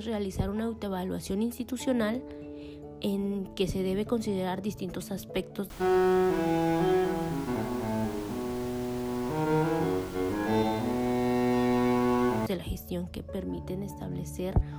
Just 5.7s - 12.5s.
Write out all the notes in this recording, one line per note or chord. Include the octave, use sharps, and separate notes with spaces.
F#3
E3
F#3
E3
C#3
B2
A2
B2
A2
G#2
B2
D#3
D#3
E3
F#2
F#2
G#2
A2
A2
B2
A2